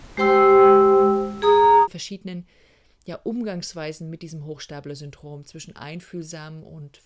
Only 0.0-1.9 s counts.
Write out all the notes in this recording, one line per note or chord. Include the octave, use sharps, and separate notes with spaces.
G#3 G4 C5 G5 C6 E6
G#4 A#5 D#6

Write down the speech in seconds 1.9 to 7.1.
verschiedenen ja, Umgangsweisen mit diesem Hochstapler-Syndrom zwischen einfühlsam und